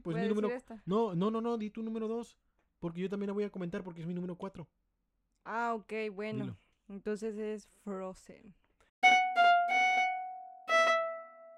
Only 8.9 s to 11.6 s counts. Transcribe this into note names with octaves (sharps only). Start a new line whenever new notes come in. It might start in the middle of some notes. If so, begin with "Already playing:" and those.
F#5
F5
F#5
E5